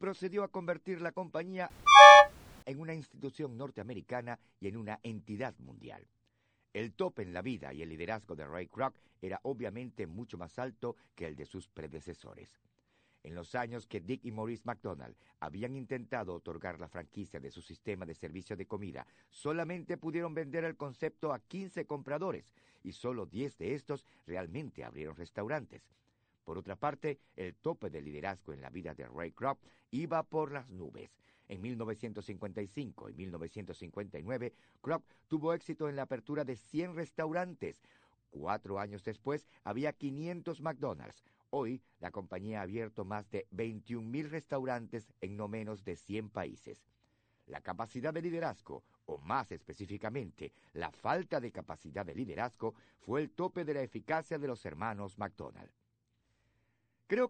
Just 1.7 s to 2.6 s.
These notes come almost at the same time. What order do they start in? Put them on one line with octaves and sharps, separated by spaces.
D6 C#6 G#5 D5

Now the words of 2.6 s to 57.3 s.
en una institución norteamericana y en una entidad mundial. El tope en la vida y el liderazgo de Ray Kroc era obviamente mucho más alto que el de sus predecesores. En los años que Dick y Maurice McDonald habían intentado otorgar la franquicia de su sistema de servicio de comida, solamente pudieron vender el concepto a 15 compradores y solo 10 de estos realmente abrieron restaurantes. Por otra parte, el tope de liderazgo en la vida de Ray Kroc iba por las nubes. En 1955 y 1959, Kroc tuvo éxito en la apertura de 100 restaurantes. Cuatro años después, había 500 McDonald's, Hoy, la compañía ha abierto más de 21.000 restaurantes en no menos de 100 países. La capacidad de liderazgo, o más específicamente, la falta de capacidad de liderazgo, fue el tope de la eficacia de los hermanos McDonald. Creo